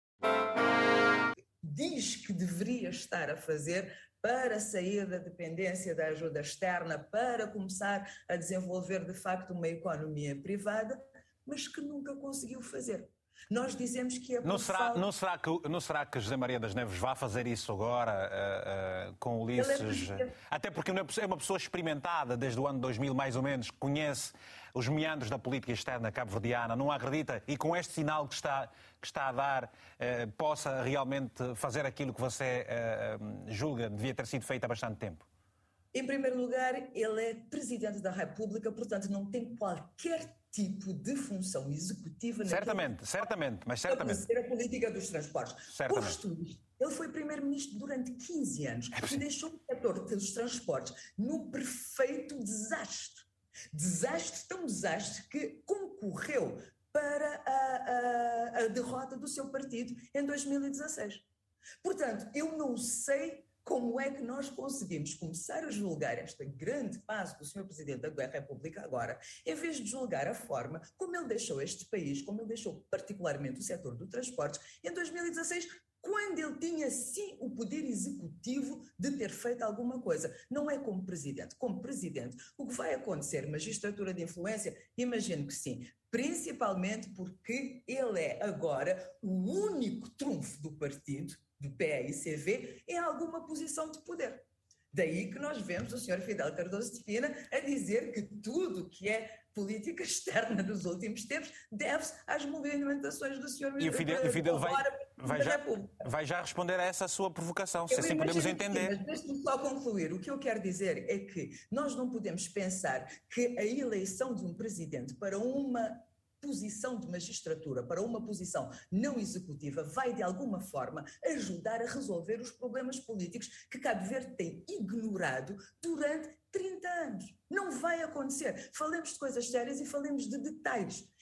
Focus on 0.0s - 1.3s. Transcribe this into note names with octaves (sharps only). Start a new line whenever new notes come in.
G2 G3 A3 C4 E5 F5
G#2 C3 G#3 A#3